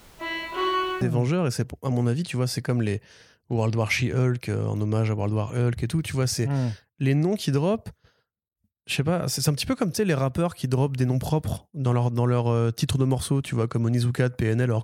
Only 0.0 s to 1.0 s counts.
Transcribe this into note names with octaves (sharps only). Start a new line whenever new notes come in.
E4
F#4